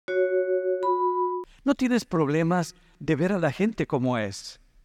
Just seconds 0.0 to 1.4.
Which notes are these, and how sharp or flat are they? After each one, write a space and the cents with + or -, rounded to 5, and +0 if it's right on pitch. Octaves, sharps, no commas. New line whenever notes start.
F#4 +0 C#5 +0
F#4 -35 B5 +0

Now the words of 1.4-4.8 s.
no tienes problemas de ver a la gente como es.